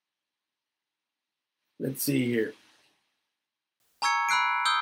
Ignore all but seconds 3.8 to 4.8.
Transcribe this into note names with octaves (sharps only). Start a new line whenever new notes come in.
G#5 A#5 C#6 E6 G#6 C#7
B5 E6 F#6 C7 D7
D#6 E6 G6 G7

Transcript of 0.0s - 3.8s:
Let's see here.